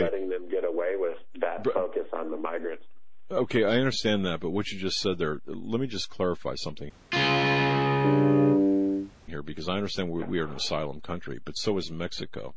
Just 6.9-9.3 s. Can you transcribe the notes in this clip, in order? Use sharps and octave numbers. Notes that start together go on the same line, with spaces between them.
C#3 F4
G2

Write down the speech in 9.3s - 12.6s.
here because I understand we, we are an asylum country, but so is Mexico.